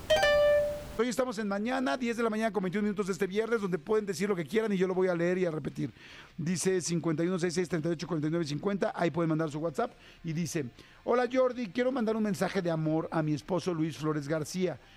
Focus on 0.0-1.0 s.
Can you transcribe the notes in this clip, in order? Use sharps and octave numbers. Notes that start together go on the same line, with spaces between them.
D#5
G5
D5